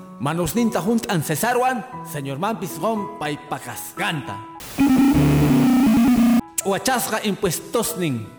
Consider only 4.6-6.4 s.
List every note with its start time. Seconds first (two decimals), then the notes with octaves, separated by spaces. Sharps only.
4.80 C#4
4.89 C4
4.98 B3 C#4
5.14 D2 D3 C4 D4
5.41 D4
5.49 B3 C#4
5.86 A3
5.97 A#3
6.08 B3
6.17 A#3 C4